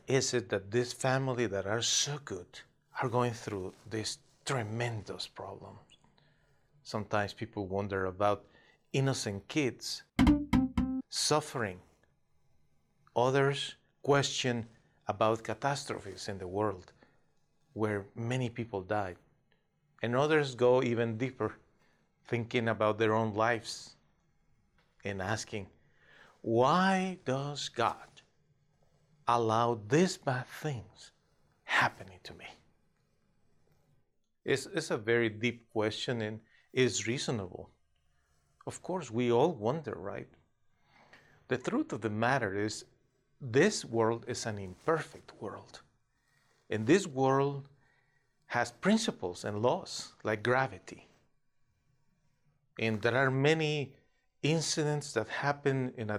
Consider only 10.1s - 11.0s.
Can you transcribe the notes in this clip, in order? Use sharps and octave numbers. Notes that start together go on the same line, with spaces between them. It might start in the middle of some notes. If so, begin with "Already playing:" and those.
C4
D4
C4
C4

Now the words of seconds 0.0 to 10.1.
is it that this family that are so good are going through these tremendous problems? Sometimes people wonder about innocent kids